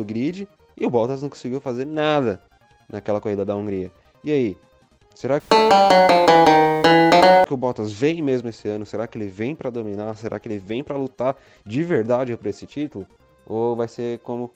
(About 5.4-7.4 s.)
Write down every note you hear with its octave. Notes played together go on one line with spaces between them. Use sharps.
A3
G3
F#3
F3
E3
D#3
E3
F3
F#3